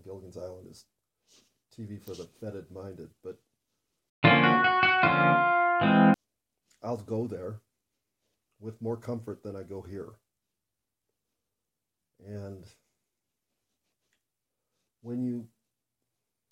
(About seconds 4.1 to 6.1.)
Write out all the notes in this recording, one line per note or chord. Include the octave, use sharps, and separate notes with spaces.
D3 F3 A#3 C#4 F4
F#4
F#4
F#4
D3 F3 A#3 C#4 F4
E3 G#3 C4